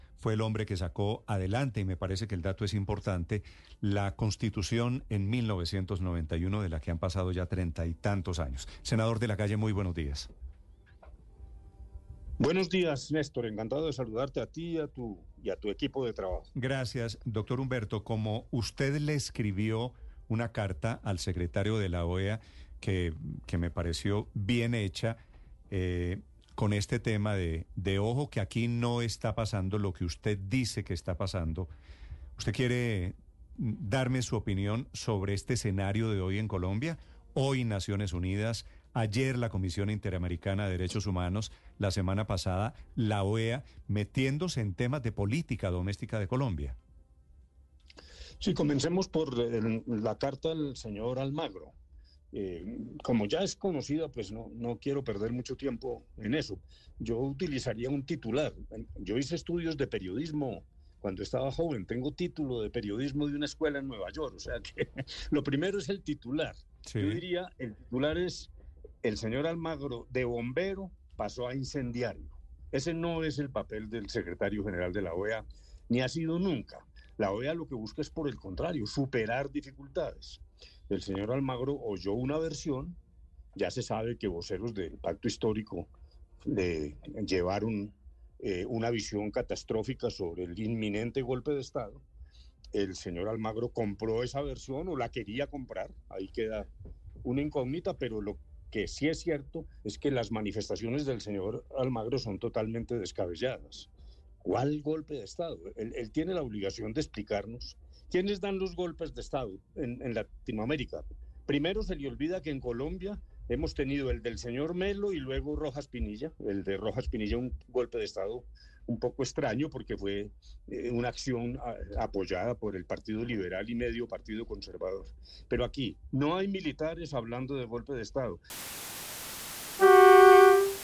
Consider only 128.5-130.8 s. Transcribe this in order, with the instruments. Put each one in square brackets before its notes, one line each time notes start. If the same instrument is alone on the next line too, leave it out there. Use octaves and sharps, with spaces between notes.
[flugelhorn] F#4 [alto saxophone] G4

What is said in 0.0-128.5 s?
fue el hombre que sacó adelante, y me parece que el dato es importante, la constitución en 1991, de la que han pasado ya treinta y tantos años. Senador de la Calle, muy buenos días. Buenos días, Néstor. Encantado de saludarte a ti y a tu, y a tu equipo de trabajo. Gracias, doctor Humberto. Como usted le escribió una carta al secretario de la OEA que, que me pareció bien hecha, eh, con este tema de, de ojo que aquí no está pasando lo que usted dice que está pasando. ¿Usted quiere darme su opinión sobre este escenario de hoy en Colombia? Hoy Naciones Unidas, ayer la Comisión Interamericana de Derechos Humanos, la semana pasada la OEA, metiéndose en temas de política doméstica de Colombia. Sí, comencemos por la carta del señor Almagro. Eh, como ya es conocida, pues no, no quiero perder mucho tiempo en eso. Yo utilizaría un titular. Yo hice estudios de periodismo cuando estaba joven. Tengo título de periodismo de una escuela en Nueva York. O sea que lo primero es el titular. Yo diría, el titular es el señor Almagro de bombero pasó a incendiario. Ese no es el papel del secretario general de la OEA, ni ha sido nunca. La OEA lo que busca es, por el contrario, superar dificultades el señor Almagro oyó una versión, ya se sabe que voceros del pacto histórico le llevaron eh, una visión catastrófica sobre el inminente golpe de Estado. El señor Almagro compró esa versión o la quería comprar, ahí queda una incógnita, pero lo que sí es cierto es que las manifestaciones del señor Almagro son totalmente descabelladas. ¿Cuál golpe de Estado? Él, tiene la obligación de explicarnos quiénes dan los golpes de Estado en, Latinoamérica. Primero se le olvida que en Colombia hemos tenido el del señor Melo y luego Rojas Pinilla. El de Rojas Pinilla, un golpe de Estado un poco extraño porque fue eh, una acción ah, apoyada por el Partido Liberal y medio Partido Conservador. Pero aquí no hay militares hablando de golpe de Estado.